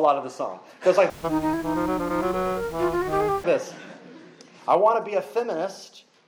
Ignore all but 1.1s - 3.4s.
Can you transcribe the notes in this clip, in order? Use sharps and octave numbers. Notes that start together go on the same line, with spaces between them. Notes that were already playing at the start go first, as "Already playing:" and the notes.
E3
D#3 D#4
D#4
E4
E3 D#4
F3
F#3
F3 D4
F3 D#4
F#3 F4
F#3 B4
B4
A#4
E3
F4
F4
D#3 F#4
G4
G#4
G4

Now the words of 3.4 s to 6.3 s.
this I want to be a feminist,